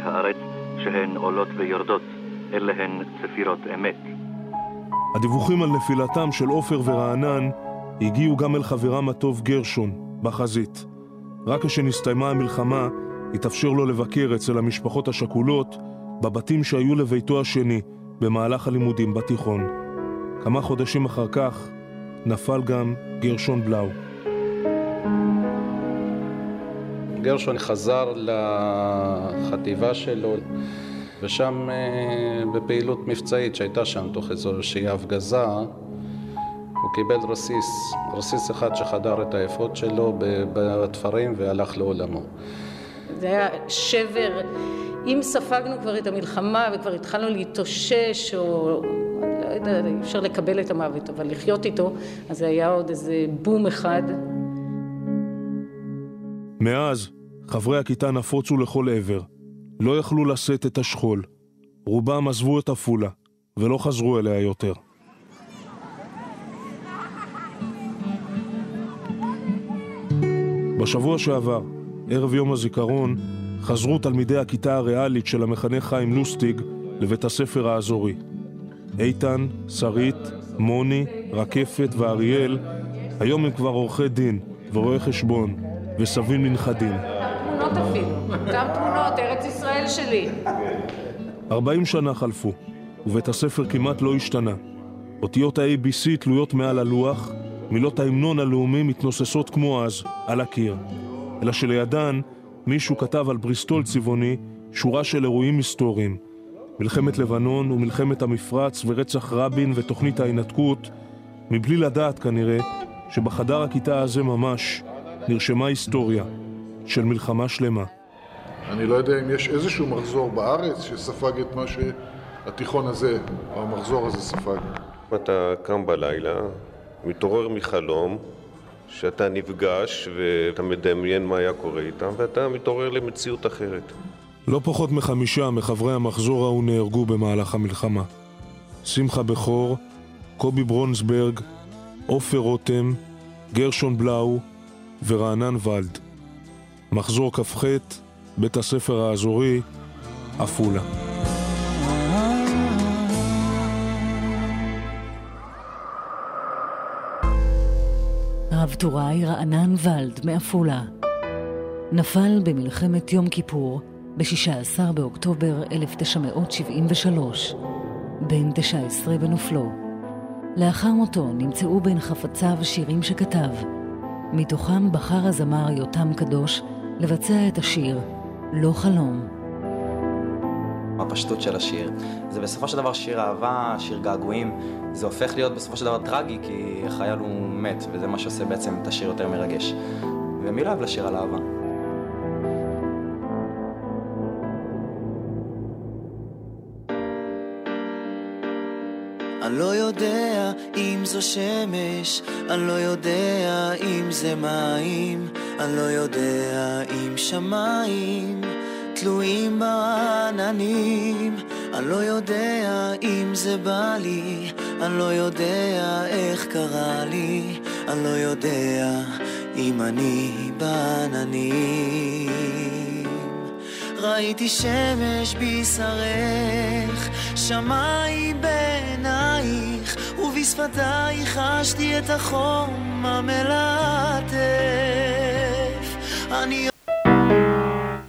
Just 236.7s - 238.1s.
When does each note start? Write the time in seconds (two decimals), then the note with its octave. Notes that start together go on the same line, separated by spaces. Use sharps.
236.88 E5
237.05 C2 B3
237.30 G#3